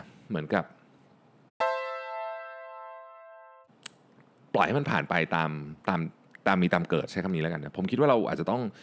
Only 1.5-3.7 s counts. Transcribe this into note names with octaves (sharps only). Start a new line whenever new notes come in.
C5 E5 A5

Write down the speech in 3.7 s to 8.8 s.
ปล่อยให้มันผ่านไปตามตามตามมีตามเกิดใช้คำนี้แล้วกันนะผมคิดว่าเราอาจจะต้อง